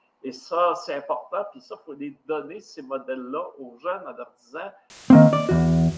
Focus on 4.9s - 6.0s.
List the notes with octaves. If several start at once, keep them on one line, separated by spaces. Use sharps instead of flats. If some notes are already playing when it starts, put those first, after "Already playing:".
D#3 A#3 C4
D5
E2 F#4